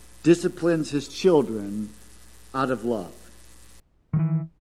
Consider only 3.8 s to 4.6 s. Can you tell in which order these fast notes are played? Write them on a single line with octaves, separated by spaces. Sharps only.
D#3 F#3 E3